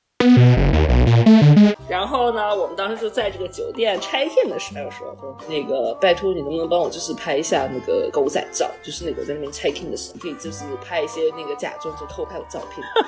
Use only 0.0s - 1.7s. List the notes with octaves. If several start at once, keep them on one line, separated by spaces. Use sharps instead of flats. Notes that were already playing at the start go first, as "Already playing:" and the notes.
B3
B2
F#1
D#2
B1
A#2
A3
D3
G#3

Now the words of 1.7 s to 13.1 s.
然后呢，我们当时就在这个酒店拆 in 的时候说，说那个拜托你能不能帮我就是拍一下那个狗仔照，就是那个在那边拆 in 的时候，可以就是拍一些那个假装就偷拍我照片。